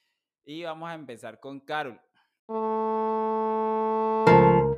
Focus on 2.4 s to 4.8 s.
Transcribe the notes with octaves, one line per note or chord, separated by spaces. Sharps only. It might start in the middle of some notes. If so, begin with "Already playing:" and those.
A3
C#2 F3 A#4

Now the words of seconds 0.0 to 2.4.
Y vamos a empezar con Carol.